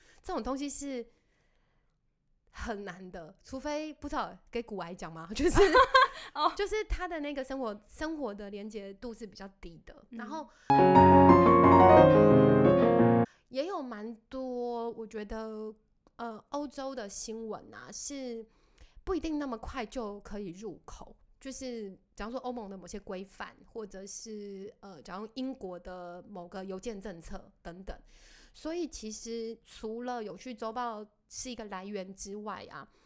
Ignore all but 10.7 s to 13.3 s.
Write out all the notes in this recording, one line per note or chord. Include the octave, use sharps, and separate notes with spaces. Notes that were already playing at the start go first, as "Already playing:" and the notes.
Already playing: C#3 G#5
F#3
F#2 A#5
C#4
F3 C6
A#3 C#6
F#2 C6
A#5
C#4 F#5
D#5
D#3 C5
G#3
C3
C4
F3 C#5
A#3
A#2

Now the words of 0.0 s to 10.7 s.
这种东西是很难的，除非不知道给古癌讲嘛？就是。哦， 就是他的那个生活生活的连接度是比较低的，然后